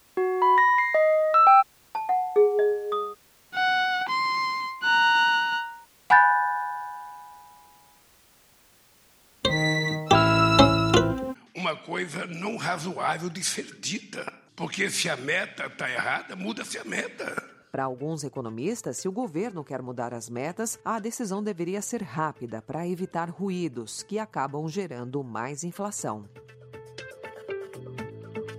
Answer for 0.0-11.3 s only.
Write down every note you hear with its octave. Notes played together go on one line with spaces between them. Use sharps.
F#4
B5
A#6
C7
D#5
E6
G5
A5
F#5
G#4
D#5
D#6
F#5
C6
A#5 F#6
F#5 G#5 B5 F#6 G6 A6
D#3 C5 B6
A1 E4 G4 E6 F6
C#4 C5 E5
C4 F4 B4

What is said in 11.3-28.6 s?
uma coisa não razoável de ser dita. Porque se a meta está errada, muda-se a meta. Para alguns economistas, se o governo quer mudar as metas, a decisão deveria ser rápida para evitar ruídos que acabam gerando mais inflação.